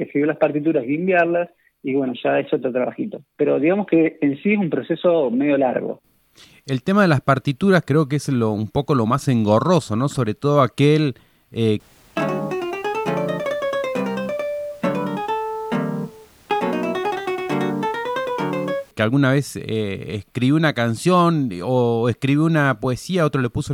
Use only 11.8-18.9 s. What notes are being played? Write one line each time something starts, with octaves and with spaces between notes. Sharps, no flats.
G2 D#3 G#3 C#4 E4
F#4
F#4
F4
G4
G#4
A4
D3 F3 A3 C#4 G#4
D5
D#5
D5
C#5
D5
C#5
C#5
C5
C3 D#3 G3 C4 B4
A#4
C5
D5
D5
G2 D3 F#3 A3 C#5
B4
A#4
G#4
A4
F2 C3 D#3 G3 A#3
G#4
B2 F#3 A#3 C#4 A4
D#4
E4
F#4
G#4
F#4
G4
F#4
F#4
D3 G3 A#3 F#4
F#4
A4
A#4
B4
C5
B4
F#2 D3 F#3 A#4
C5
C#5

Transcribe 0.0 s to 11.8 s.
escribir las partituras y enviarlas, y bueno, ya es otro trabajito. Pero digamos que en sí es un proceso medio largo. El tema de las partituras creo que es lo, un poco lo más engorroso, ¿no? Sobre todo aquel eh,